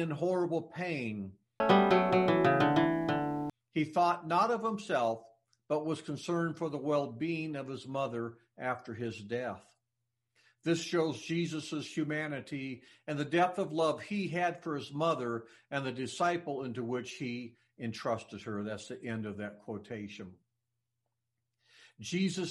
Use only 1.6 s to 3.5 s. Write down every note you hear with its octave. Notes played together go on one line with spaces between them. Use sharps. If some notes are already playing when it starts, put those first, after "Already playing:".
Already playing: A3 C#4
G3 B3
F#3 A3
F#3
E3
C#3
D3
E3
D3